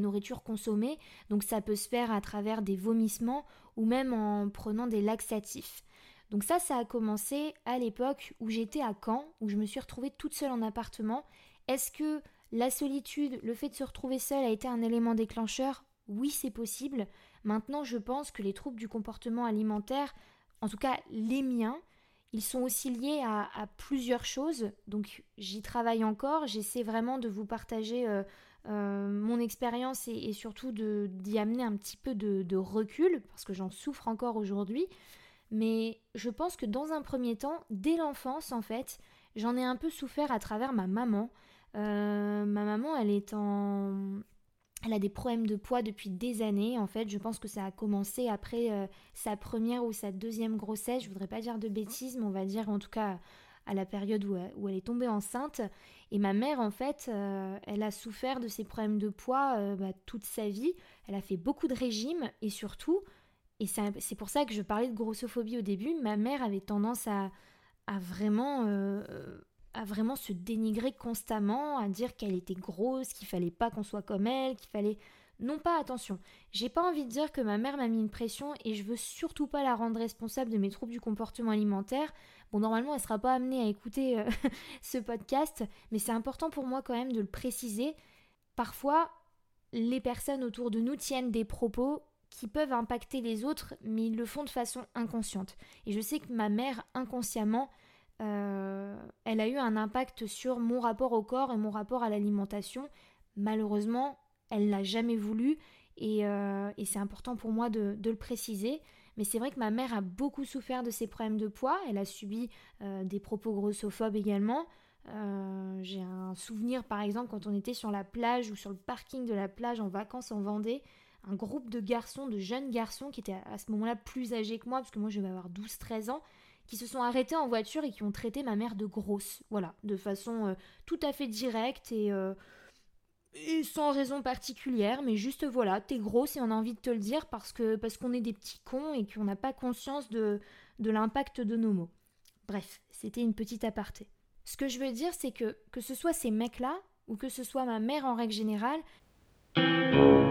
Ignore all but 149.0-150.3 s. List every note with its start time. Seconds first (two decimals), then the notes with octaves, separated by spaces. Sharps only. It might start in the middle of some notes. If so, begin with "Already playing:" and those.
149.57 E3 C4
149.93 C#2 A2 C#3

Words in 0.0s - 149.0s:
nourriture consommée, donc ça peut se faire à travers des vomissements ou même en prenant des laxatifs. Donc ça, ça a commencé à l'époque où j'étais à Caen, où je me suis retrouvée toute seule en appartement. Est-ce que la solitude, le fait de se retrouver seul a été un élément déclencheur Oui, c'est possible. Maintenant, je pense que les troubles du comportement alimentaire, en tout cas les miens, ils sont aussi liés à, plusieurs choses. Donc j'y travaille encore. J'essaie vraiment de vous partager euh, euh, mon expérience et, surtout d'y amener un petit peu de, de recul, parce que j'en souffre encore aujourd'hui. Mais je pense que dans un premier temps, dès l'enfance en fait, j'en ai un peu souffert à travers ma maman. Euh, ma maman, elle est en... Elle a des problèmes de poids depuis des années. En fait, je pense que ça a commencé après euh, sa première ou sa deuxième grossesse. Je voudrais pas dire de bêtises, mais on va dire en tout cas à la période où, où elle est tombée enceinte. Et ma mère, en fait, euh, elle a souffert de ces problèmes de poids bah, toute sa vie. Elle a fait beaucoup de régimes et surtout, et c'est pour ça que je parlais de grossophobie au début, ma mère avait tendance à vraiment à vraiment se dénigrer constamment, à dire qu'elle était grosse, qu'il fallait pas qu'on soit comme elle, qu'il fallait. Non pas attention. J'ai pas envie de dire que ma mère m'a mis une pression et je veux surtout pas la rendre responsable de mes troubles du comportement alimentaire. Bon, normalement, elle sera pas amenée à écouter euh, ce podcast, mais c'est important pour moi quand même de le préciser. Parfois, les personnes autour de nous tiennent des propos qui peuvent impacter les autres, mais ils le font de façon inconsciente. Et je sais que ma mère, inconsciemment, euh, elle a eu un impact sur mon rapport au corps et mon rapport à l'alimentation. Malheureusement, elle l'a jamais voulu et, euh, c'est important pour moi de, le préciser. Mais c'est vrai que ma mère a beaucoup souffert de ses problèmes de poids. Elle a subi euh, des propos grossophobes également. J'ai un souvenir par exemple quand on était sur la plage ou sur le parking de la plage en vacances en Vendée, un groupe de garçons, de jeunes garçons qui étaient à ce moment-là plus âgés que moi, parce que moi je vais avoir 12-13 ans, qui se sont arrêtés en voiture et qui ont traité ma mère de grosse. Voilà, de façon euh, tout à fait directe euh, et, sans raison particulière, mais juste voilà, t'es grosse et on a envie de te le dire parce que parce qu'on est des petits cons et qu'on n'a pas conscience de, de l'impact de nos mots. Bref, c'était une petite aparté. Ce que je veux dire, c'est que que ce soit ces mecs-là ou que ce soit ma mère en règle générale,